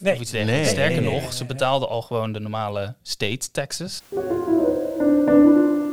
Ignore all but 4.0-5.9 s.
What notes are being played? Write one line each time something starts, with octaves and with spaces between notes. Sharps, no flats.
G4
F#4 C#5
F4
E4
D#4 B4
C5
D4 C5
D4 B4
E4
F4